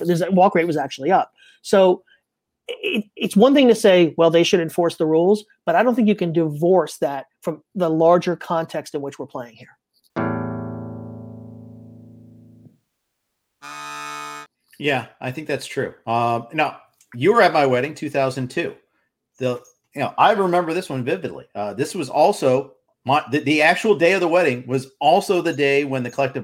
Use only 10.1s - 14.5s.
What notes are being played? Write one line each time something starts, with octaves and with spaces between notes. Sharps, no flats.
E2 A2 G3
D3 A3 D#6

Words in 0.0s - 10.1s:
The walk rate was actually up. So it, it's one thing to say, well, they should enforce the rules, but I don't think you can divorce that from the larger context in which we're playing here.